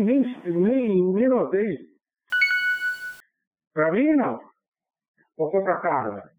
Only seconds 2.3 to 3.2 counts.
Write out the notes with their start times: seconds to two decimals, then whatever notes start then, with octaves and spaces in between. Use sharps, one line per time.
2.32 F#6
2.41 C#7
2.51 F#6